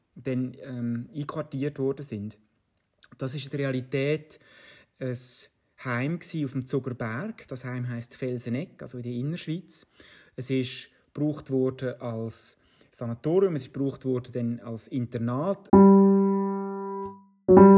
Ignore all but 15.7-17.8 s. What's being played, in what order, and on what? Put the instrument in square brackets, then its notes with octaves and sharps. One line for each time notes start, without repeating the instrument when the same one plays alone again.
[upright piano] G3
F#3
G3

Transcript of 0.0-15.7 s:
dann ähm, einquartiert worden sind. Das ist in der Realität ein Heim auf dem Zuckerberg. Das Heim heißt Felseneck, also in der Innerschweiz. Es ist gebraucht worden als Sanatorium, es ist gebraucht worden dann als Internat.